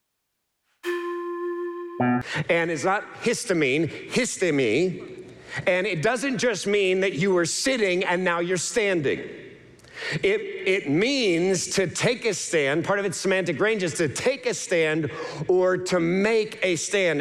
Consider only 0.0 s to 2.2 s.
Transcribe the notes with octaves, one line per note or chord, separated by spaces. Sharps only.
F4
B2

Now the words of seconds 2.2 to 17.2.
and it's not histamine, histemi. And it doesn't just mean that you were sitting and now you're standing. It, it means to take a stand. Part of its semantic range is to take a stand or to make a stand.